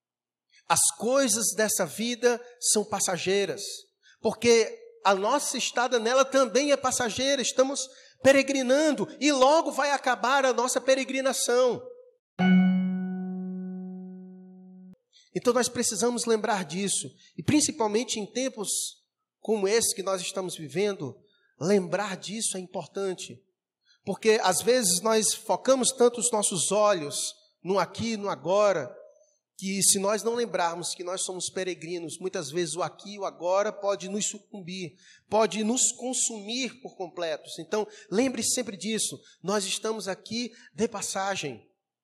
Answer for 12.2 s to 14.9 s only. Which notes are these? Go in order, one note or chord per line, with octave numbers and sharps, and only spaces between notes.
F#3 F#5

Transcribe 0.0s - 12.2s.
As coisas dessa vida são passageiras, porque a nossa estada nela também é passageira, estamos peregrinando e logo vai acabar a nossa peregrinação.